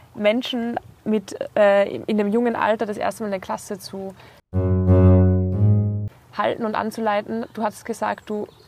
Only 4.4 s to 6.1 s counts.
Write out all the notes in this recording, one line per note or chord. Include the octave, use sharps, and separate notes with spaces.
F#2
F#2
G#2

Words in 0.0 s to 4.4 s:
Menschen mit äh, in dem jungen Alter das erste Mal eine Klasse zu